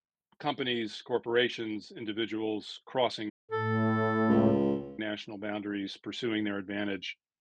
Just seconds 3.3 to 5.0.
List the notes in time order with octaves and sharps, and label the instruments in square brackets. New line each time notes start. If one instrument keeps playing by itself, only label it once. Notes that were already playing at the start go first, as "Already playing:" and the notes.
[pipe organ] A2 [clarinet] A4
[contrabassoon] C#2